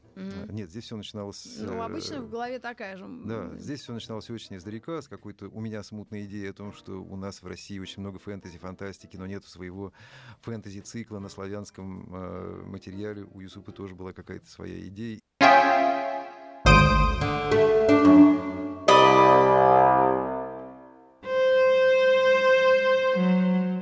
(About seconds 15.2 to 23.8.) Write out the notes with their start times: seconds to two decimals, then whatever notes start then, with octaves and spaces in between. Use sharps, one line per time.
15.41 C#4 F4 G#4 E5 G5
16.65 G#1 D2 C5 D#6 D7
17.21 D3
17.51 A3
17.89 D4
18.05 F#2
18.88 C2 D5 D#5 B5
21.26 C5
23.17 F#3